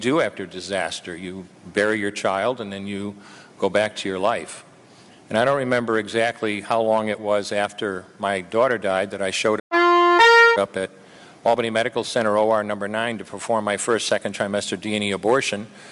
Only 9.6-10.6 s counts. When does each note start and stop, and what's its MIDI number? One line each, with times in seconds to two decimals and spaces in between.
9.72 10.18 65
10.18 10.53 70